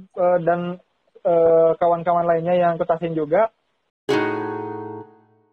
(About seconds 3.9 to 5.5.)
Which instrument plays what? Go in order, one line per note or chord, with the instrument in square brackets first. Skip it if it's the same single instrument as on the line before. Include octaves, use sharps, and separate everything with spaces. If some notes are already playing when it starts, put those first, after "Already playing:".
[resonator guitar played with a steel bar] A2 D#4 F#4 G#4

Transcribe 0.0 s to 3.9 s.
uh, dan uh, kawan-kawan lainnya yang ke tahsin juga